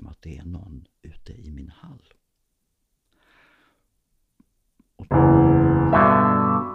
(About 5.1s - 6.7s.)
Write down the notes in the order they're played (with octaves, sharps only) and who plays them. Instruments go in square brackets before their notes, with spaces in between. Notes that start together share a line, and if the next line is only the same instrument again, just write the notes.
[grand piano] F#1 E2
[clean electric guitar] G2 B2 D3 [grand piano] E5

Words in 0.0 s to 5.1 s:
om att det är någon ute i min hall. Och